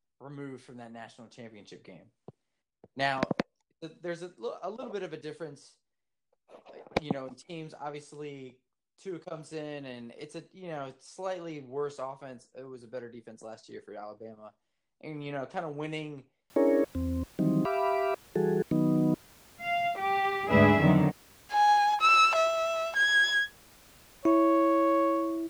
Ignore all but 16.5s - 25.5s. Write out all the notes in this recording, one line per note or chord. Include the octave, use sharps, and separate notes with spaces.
C#4 D4 E4 G#4 A#4 C#5
E2 C4
D#3 E3 F#3 G3 C4 D#4
G4 E5 F5 B5 D6
E3 G3 F#4 G#4 A4
D#3 F#3 B3 D#4
F5
G4
D2 G#2 D4 G#4 B4 E5
F2 D3 D#3 F#3 B3
G#5
E6
E5
G#6
E4 C#5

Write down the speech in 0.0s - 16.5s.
removed from that national championship game. Now, there's a, a little bit of a difference. You know, teams obviously Tua comes in and it's a you know slightly worse offense. It was a better defense last year for Alabama, and you know, kind of winning